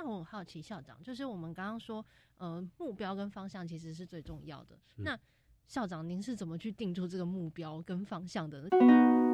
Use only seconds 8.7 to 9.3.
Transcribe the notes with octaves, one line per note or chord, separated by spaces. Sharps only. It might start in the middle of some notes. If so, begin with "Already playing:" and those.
F#4
B3
D#4